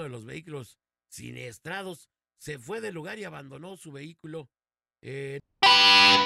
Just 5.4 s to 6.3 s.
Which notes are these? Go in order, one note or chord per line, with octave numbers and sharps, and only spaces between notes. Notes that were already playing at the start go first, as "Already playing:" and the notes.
G4 B4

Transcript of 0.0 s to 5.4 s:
de los vehículos siniestrados se fue del lugar y abandonó su vehículo. Eh,